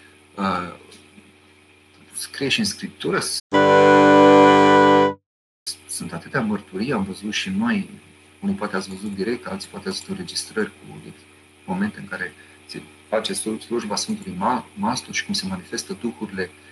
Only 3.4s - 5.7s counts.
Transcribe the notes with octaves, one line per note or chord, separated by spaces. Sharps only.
G2 D3 D4 B4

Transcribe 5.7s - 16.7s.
sunt atâtea mărturii, am văzut și noi, unii poate ați văzut direct, alții poate ați văzut înregistrări cu momente în care se face slujba Sfântului Mastru și cum se manifestă duhurile